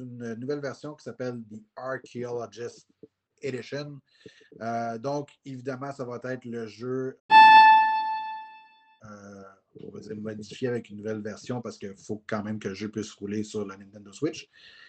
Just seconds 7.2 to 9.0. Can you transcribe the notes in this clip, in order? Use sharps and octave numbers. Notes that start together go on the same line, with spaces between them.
A5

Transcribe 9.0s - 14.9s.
euh, on va dire, modifié avec une nouvelle version parce qu'il faut quand même que le jeu puisse rouler sur la Nintendo Switch.